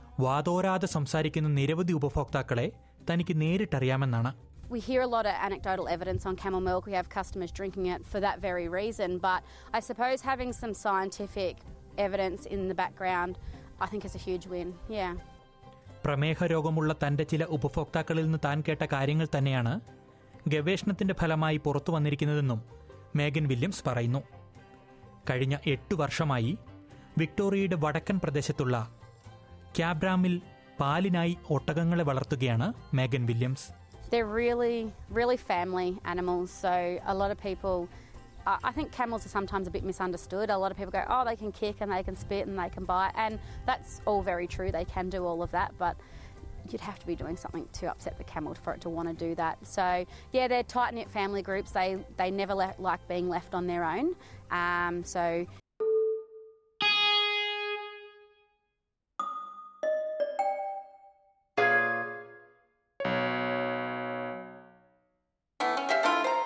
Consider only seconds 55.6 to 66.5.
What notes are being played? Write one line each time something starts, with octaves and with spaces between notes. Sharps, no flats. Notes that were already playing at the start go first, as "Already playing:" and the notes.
A4
G#4
D#6
D#5
D5
G5
A#2 G#4 B4 C#5 F5
B1 C#5
E3 A3 B3
C#4
G#3 G4 E5 F5
A3 D4 E4 F4
C5 A#5